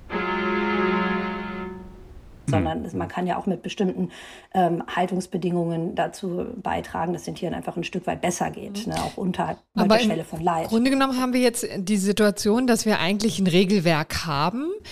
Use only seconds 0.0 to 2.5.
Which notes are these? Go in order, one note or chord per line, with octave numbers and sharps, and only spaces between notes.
F#3 G#3 F4